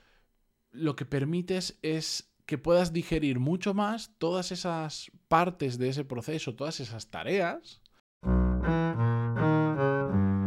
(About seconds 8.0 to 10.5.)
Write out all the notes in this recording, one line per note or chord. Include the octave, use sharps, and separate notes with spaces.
B1
E3
A#2
D#3
C#3
G2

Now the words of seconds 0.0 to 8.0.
lo que permites es que puedas digerir mucho más todas esas partes de ese proceso, todas esas tareas,